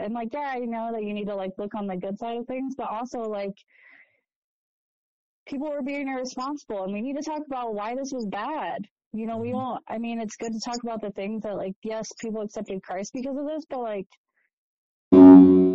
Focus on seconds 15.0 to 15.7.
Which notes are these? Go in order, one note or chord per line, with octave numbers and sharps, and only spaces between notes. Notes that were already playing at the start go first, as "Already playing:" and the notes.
F#2